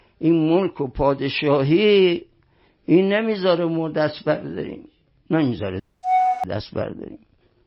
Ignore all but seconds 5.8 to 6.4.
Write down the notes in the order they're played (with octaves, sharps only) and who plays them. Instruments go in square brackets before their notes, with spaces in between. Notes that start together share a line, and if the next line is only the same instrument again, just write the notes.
[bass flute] F#5